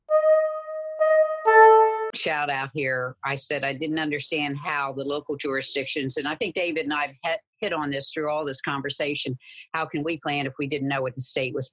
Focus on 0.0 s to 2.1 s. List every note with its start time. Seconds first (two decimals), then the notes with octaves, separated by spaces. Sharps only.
0.10 D#5
1.00 D#5
1.47 A4